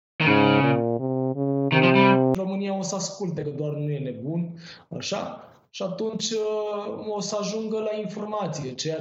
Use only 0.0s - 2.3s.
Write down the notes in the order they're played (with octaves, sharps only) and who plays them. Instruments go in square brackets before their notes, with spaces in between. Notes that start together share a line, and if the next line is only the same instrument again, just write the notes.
[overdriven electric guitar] D#3
[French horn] G#2 [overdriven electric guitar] C#3
[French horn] A#2
C3
C#3
[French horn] C3 [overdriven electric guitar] D#3
[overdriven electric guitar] F3
G3